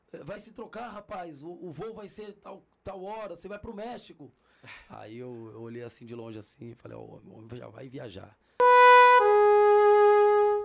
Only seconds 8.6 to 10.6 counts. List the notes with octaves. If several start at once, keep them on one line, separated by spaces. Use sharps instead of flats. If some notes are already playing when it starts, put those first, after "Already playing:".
Already playing: B4
G#4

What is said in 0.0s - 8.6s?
vai se trocar, rapaz. O, o voo vai ser tal tal hora, você vai pro México". Aí eu, eu olhei assim de longe assim falei: "Ó, o homem já vai viajar".